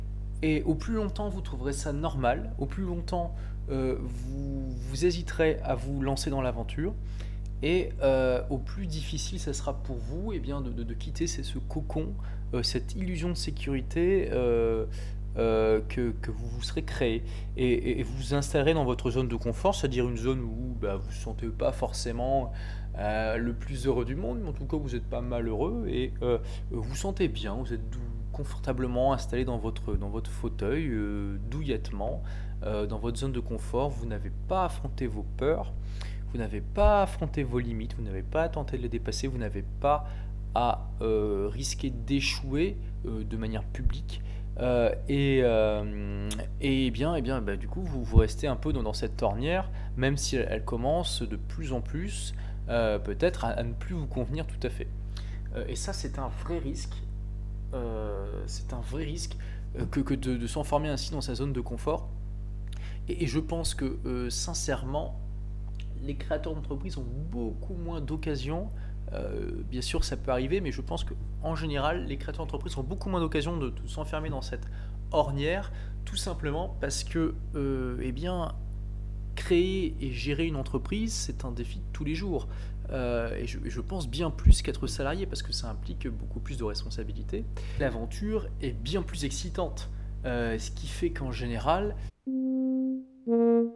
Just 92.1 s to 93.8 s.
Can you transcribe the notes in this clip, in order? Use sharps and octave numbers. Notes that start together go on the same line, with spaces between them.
C4
A#3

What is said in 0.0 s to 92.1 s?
et au plus longtemps vous trouverez ça normal, au plus longtemps euh, vous, vous, hésiterez à vous lancer dans l'aventure, et euh, au plus difficile ça sera pour vous eh bien, de, quitter ce cocon, euh, cette illusion de sécurité que, vous vous serez créé. Et, vous vous installerez dans votre zone de confort, c'est-à-dire une zone où bah, vous ne vous sentez pas forcément le plus heureux du monde, mais en tout cas vous n'êtes pas malheureux et vous vous sentez bien, vous êtes confortablement installé dans votre, dans votre fauteuil, euh, douillettement, euh, dans votre zone de confort. Vous n'avez pas affronté vos peurs, vous n'avez pas affronté vos limites, vous n'avez pas tenté de les dépasser, vous n'avez pas à euh, risquer d'échouer de manière publique. Et, et bien, et bien bah, du coup, vous, vous restez un peu dans, cette tornière, même si elle, commence de plus en plus, peut-être, à, ne plus vous convenir tout à fait. et ça, c'est un vrai risque. Euh, c'est un vrai risque euh, que, de, s'enfermer ainsi dans sa zone de confort. Et, je pense que euh, sincèrement, les créateurs d'entreprise ont beaucoup moins d'occasions. Bien sûr, ça peut arriver, mais je pense qu'en général, les créateurs d'entreprise ont beaucoup moins d'occasions de, s'enfermer dans cette ornière, tout simplement parce que, eh bien, créer et gérer une entreprise, c'est un défi de tous les jours. Euh, et, je, pense bien plus qu'être salarié parce que ça implique beaucoup plus de responsabilités. L'aventure est bien plus excitante. Euh, ce qui fait qu'en général,